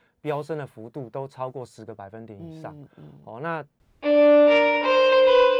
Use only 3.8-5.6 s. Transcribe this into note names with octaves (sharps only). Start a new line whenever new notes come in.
D4
A#4
C5
B4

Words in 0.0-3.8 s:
飙升的幅度都超过十个百分点以上，哦，那